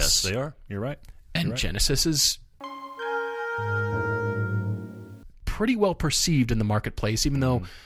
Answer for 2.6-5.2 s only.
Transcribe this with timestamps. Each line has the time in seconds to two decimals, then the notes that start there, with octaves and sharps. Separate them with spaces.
2.61 C#4 C6
2.99 A#4 G#5 G6
3.58 G#2
3.93 F#2 A2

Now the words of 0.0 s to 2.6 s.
Yes, they are. You're right. You're and right. Genesis is